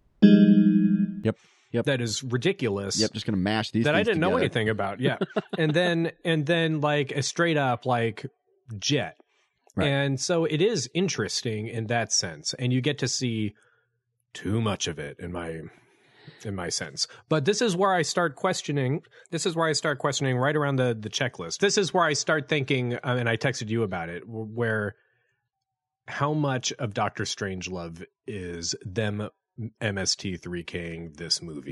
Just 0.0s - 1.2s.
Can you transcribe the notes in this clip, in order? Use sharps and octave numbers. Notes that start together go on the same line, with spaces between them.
F3 G3 G#3 D#4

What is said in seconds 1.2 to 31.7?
Yep. Yep. That is ridiculous Yep, just gonna mash these. that I didn't know anything about. Yeah, and then and then like a straight up like jet, Right. and so it is interesting in that sense, and you get to see too much of it in my in my sense. But this is where I start questioning. This is where I start questioning right around the the checklist. This is where I start thinking, uh, and I texted you about it, where how much of Doctor Strangelove is them MST3King this movie?